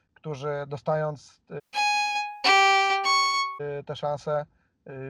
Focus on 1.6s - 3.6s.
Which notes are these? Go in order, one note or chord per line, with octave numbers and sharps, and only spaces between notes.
G#5
G4
C#6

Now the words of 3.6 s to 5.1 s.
y, te szanse y,